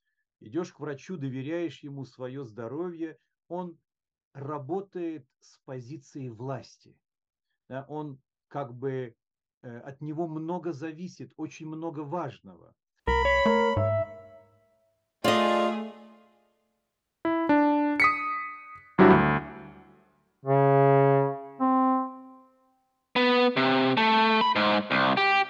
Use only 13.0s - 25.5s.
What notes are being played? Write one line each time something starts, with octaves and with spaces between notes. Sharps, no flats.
C2 A#4 B5
C#5 B6
A3 A#4
G#2 E5
A3 F4 G#4 D5 D#5
E4
D4
D#6 B6 C#7
G#1 F#3 G3 D4 E4 F#4
D2
C#3
C4
B3
C3
A3
B5
G#2
C2
G4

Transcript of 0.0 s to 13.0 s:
Идешь к врачу, доверяешь ему свое здоровье, он работает с позиции власти. Да, он как бы э, от него много зависит, очень много важного.